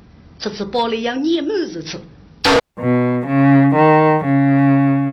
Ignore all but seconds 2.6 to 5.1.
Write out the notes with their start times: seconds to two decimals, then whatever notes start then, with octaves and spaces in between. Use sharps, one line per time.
2.79 B2
3.27 C#3
3.76 D#3
4.25 C#3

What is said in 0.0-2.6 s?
这次包里要年满日次。